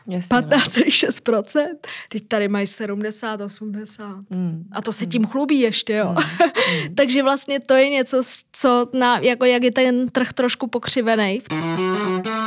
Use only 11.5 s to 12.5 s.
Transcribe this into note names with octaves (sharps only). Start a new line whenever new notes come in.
D#3
E3
F#3
G#3
F#3
A3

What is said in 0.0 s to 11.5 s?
15,6%, no. teď tady mají 70, 80. Mm. A to se tím chlubí ještě, jo. Mm. Takže vlastně to je něco, co na, jako jak je ten trh trošku pokřivený v